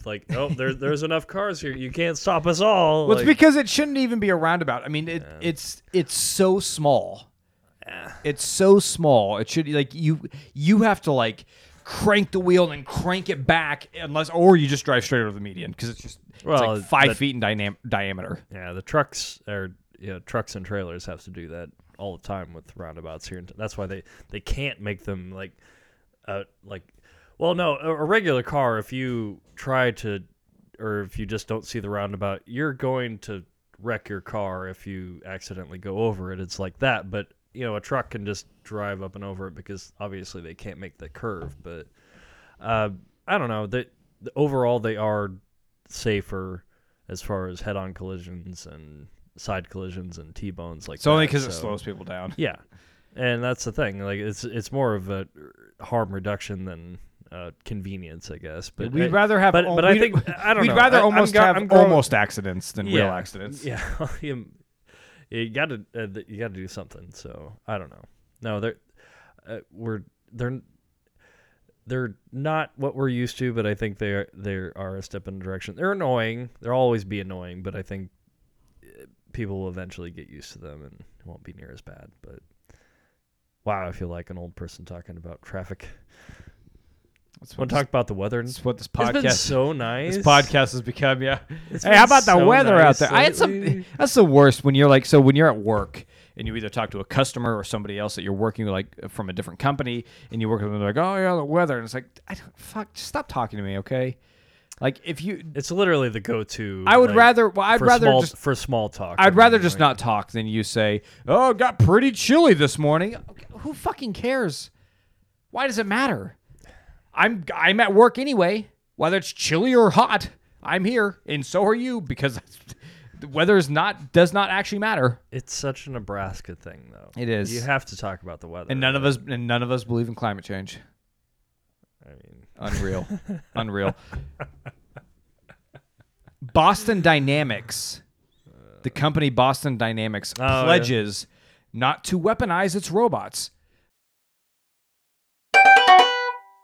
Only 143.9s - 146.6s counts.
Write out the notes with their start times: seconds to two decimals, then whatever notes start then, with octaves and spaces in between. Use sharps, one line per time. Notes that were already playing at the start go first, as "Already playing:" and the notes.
145.54 G5
145.65 G5
145.76 B4
145.87 F#4
145.99 B4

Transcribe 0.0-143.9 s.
Like, oh, there, there's enough cars here. You can't stop us all. Well, it's because it shouldn't even be a roundabout. I mean, it, it's it's so small. Yeah. It's so small. It should like you you have to like crank the wheel and crank it back unless or you just drive straight over the median because it's just it's like five that- feet in dynam- diameter. yeah, the trucks or you know, trucks and trailers have to do that all the time with roundabouts here. and That's why they they can't make them like uh like well no a, a regular car if you try to or if you just don't see the roundabout you're going to wreck your car if you accidentally go over it it's like that but you know a truck can just drive up and over it because obviously they can't make the curve but uh i don't know that the, overall they are safer as far as head-on collisions and side collisions and t-bones like It's only that, because it slows people down. yeah, and that's the thing. Like it's it's more of a harm reduction than uh, convenience, I guess. But we'd I- rather have. but- al- but I think- I don't We'd know. rather I- I'm almost go- have I'm growing- almost accidents than real accidents. Yeah, you, got to uh, you got to do something. So I don't know. No, they're uh, we're they're they're not what we're used to, but I think they are they are a step in the direction. They're annoying. They'll always be annoying, but I think uh, people will eventually get used to them and it won't be near as bad. But wow, I feel like an old person talking about traffic. That's Want to talk about the weather? that's what this podcast. It's been so nice. This podcast has become yeah. It's Hey, how about the so weather out nice there? I had some. That's the worst when you're like so when you're at work and you either talk to a customer or somebody else that you're working with, like from a different company, and you work with them. They're like, oh yeah, the weather, and it's like, I don't, fuck, just stop talking to me, okay? Like if you, It's literally the go-to. I would like, rather. Well, I'd rather small, just. for small talk. I'd rather just like- not talk than you say, "Oh, it got pretty chilly this morning." Who fucking cares? Why does it matter? I'm I'm at work anyway, whether it's chilly or hot. I'm here, and so are you because the weather is not does not actually matter. It's such a Nebraska thing, though. It is. You have to talk about the weather, And none of us and none of us believe in climate change. I mean, Unreal. Unreal. Boston Dynamics. The company Boston Dynamics Oh, yeah. pledges not to weaponize its robots.